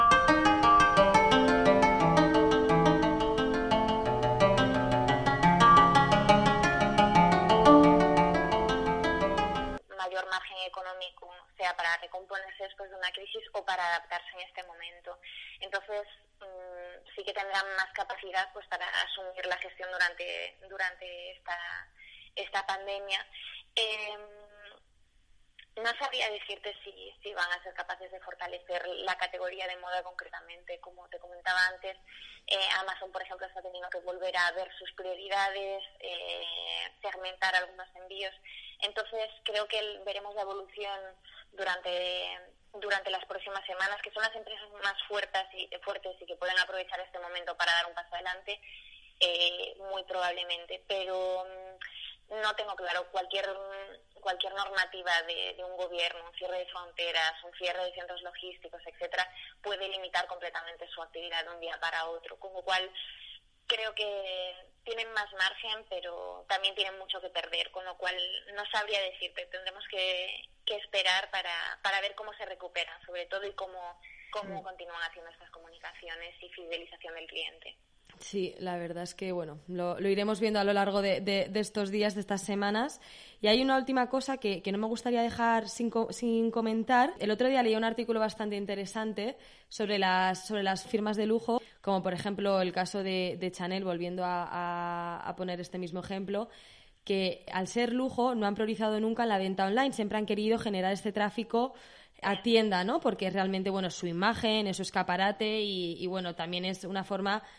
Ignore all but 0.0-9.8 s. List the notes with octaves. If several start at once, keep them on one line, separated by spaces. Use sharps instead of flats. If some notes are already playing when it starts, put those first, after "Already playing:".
Already playing: A#3
C5
D#4
G#4
A#3
C5
G3
A4
C4
F4
G3
A4
E3
D#4
A3
C4
E3
D#4
A3
A3
C4
F4
A3
A3
B2
B2
G3
C4
B2
B2
C#3
C#4
F3
A#3
C#3
C#4
G#3
G#3
C#4
F4
G#3
G#3
F3
F#4
A3
D4
F3
F#4
F3
E4
A3
C4
F3
E4
G3
G#4
C4